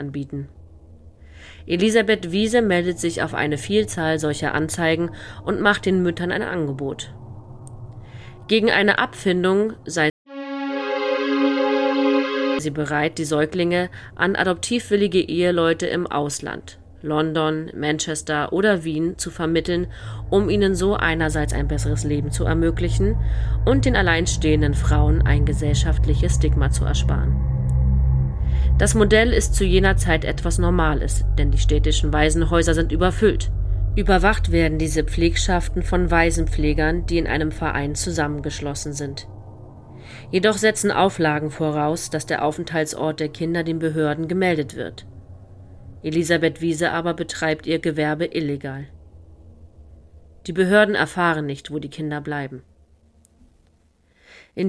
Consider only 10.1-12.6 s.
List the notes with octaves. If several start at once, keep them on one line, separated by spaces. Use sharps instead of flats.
C#4
G#4 C5